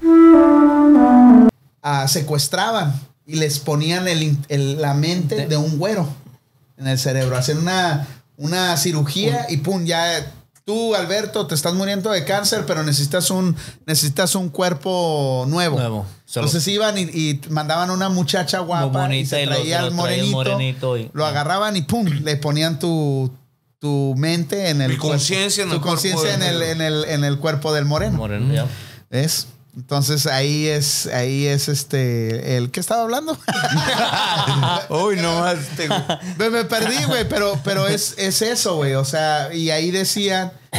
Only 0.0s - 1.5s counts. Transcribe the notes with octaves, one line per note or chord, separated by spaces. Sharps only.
E4
D4
D4
B3
B3
A3